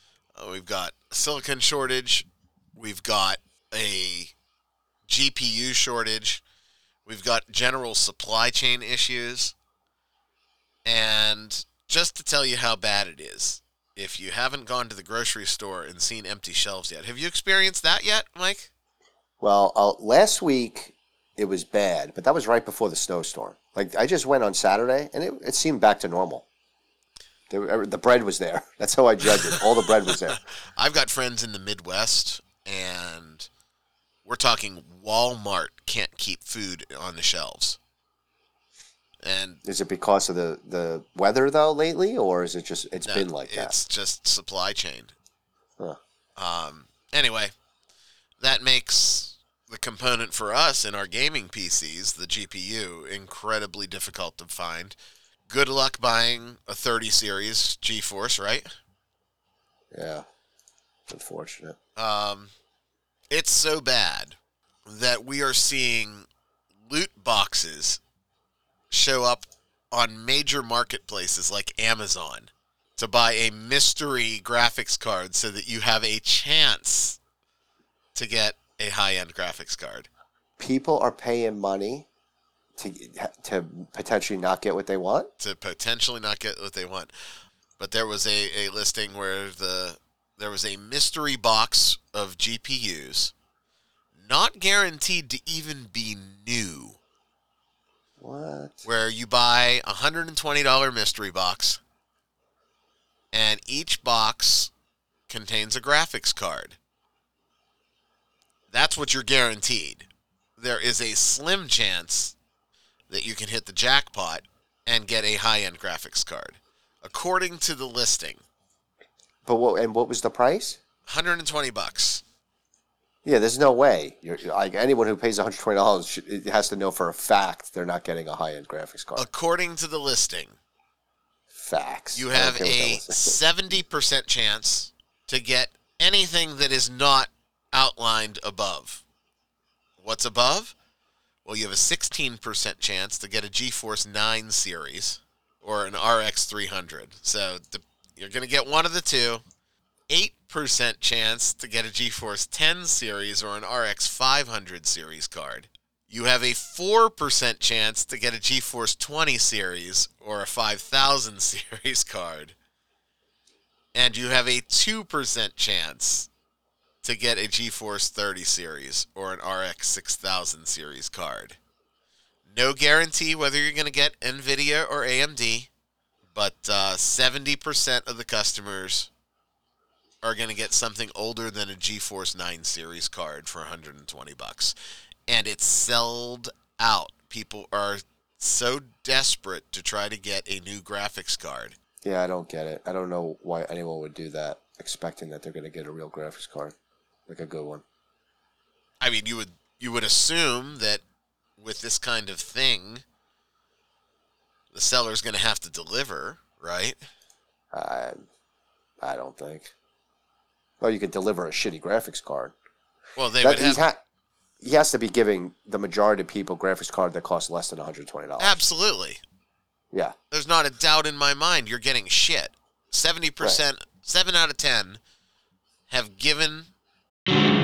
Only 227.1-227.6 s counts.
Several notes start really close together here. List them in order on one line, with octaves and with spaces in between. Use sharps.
F#3 D3 G#3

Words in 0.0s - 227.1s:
uh, we've got silicon shortage. We've got a GPU shortage. We've got general supply chain issues. And just to tell you how bad it is, if you haven't gone to the grocery store and seen empty shelves yet, have you experienced that yet, Mike? Well, uh, last week it was bad, but that was right before the snowstorm. Like I just went on Saturday, and it, it seemed back to normal. There, were- the bread was there. That's how I judge it. All the bread was there. I've got friends in the Midwest, and we're talking Walmart can't keep food on the shelves. And Is it because of the, the weather though lately, or is it just it's no, been like that? it's just supply chain. Huh. Um, anyway, that makes the component for us in our gaming PCs, the GPU, incredibly difficult to find. Good luck buying a 30 series GeForce, right? Yeah, unfortunate. Um, it's so bad that we are seeing loot boxes show up on major marketplaces like Amazon to buy a mystery graphics card so that you have a chance to get a high-end graphics card. People are paying money to to potentially not get what they want. to potentially not get what they want. But there was a, a listing where the there was a mystery box of GPUs, not guaranteed to even be new, What? where you buy a hundred and twenty dollar mystery box, and each box contains a graphics card. That's what you're guaranteed. There is a slim chance that you can hit the jackpot and get a high end graphics card. According to the listing, But what? And what was the price? 120 bucks. Yeah, there's no way. You're, like anyone who pays 120 dollars has to know for a fact they're not getting a high end graphics card. According to the listing, Facts. you have a 70% chance to get anything that is not outlined above. What's above? Well, you have a 16% chance to get a GeForce 9 series or an RX 300. So the, you're going to get one of the two. 8% chance to get a GeForce 10 series or an RX 500 series card. You have a 4% chance to get a GeForce 20 series or a 5000 series card. And you have a 2% chance to get a GeForce 30 series or an RX 6000 series card. No guarantee whether you're going to get NVIDIA or AMD, but uh, 70% of the customers are going to get something older than a GeForce 9 series card for 120 bucks. And it's sold out. People are so desperate to try to get a new graphics card. Yeah, I don't get it. I don't know why anyone would do that, expecting that they're going to get a real graphics card, like a good one. I mean, you would you would assume that with this kind of thing, the seller's going to have to deliver, right? I, I don't think. Well, you could deliver a shitty graphics card. Well, they that, would have. ha- he has to be giving the majority of people graphics card that costs less than one hundred twenty dollars. absolutely. Yeah, There's not a doubt in my mind you're getting shit. Seventy percent, seven out of ten, have given